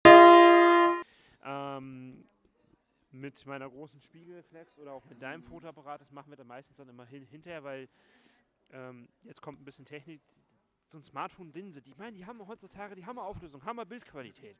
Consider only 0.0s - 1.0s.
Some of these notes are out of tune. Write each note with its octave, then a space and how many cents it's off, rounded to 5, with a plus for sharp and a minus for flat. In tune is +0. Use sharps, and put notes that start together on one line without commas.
F4 -25 G#4 -35 D#5 +0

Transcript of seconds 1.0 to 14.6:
Ähm, mit meiner großen Spiegelflex oder auch mit deinem Fotoapparat, das machen wir dann meistens dann immer hin, hinterher, weil ähm, jetzt kommt ein bisschen Technik, so ein Smartphone-Linse, die, ich meine, die haben heutzutage die Hammer-Auflösung, Hammer-Bildqualität.